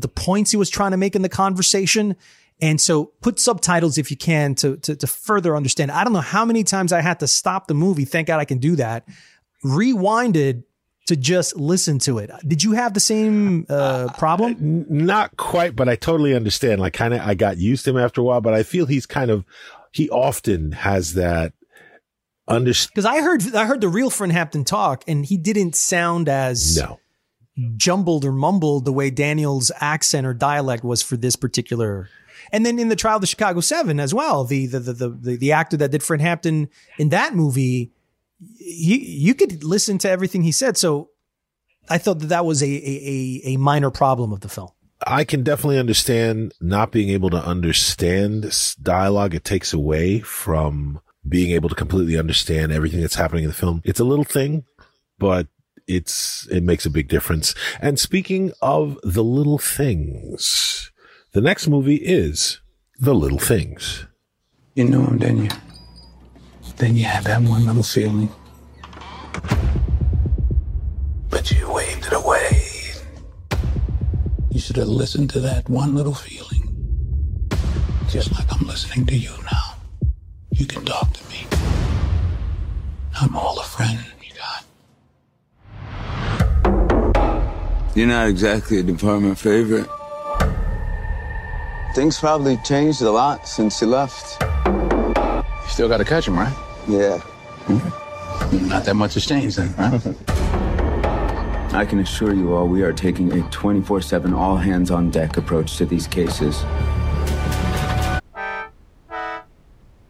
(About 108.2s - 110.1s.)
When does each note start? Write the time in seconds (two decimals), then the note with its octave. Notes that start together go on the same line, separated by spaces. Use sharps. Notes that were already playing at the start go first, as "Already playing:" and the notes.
108.34 G3 D#4 A4 E5 G5
109.09 E4 A4 D#5 F#5